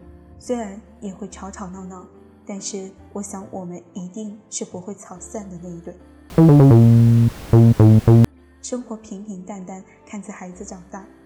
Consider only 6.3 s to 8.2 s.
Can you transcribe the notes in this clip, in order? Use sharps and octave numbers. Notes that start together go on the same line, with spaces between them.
E3
D3
C#3
A#2
A#2
A2
A#2